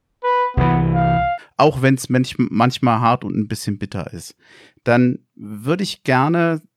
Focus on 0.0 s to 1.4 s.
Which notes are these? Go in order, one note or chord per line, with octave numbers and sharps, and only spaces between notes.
B4
C2 E3 B3
F5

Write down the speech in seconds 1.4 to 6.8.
Auch wenn es manchmal hart und ein bisschen bitter ist. Dann würde ich gerne